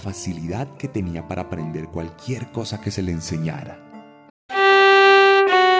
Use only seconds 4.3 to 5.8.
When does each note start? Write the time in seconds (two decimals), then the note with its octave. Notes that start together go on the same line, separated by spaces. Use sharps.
4.54 G4
5.49 F#4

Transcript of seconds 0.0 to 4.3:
facilidad que tenía para aprender cualquier cosa que se le enseñara.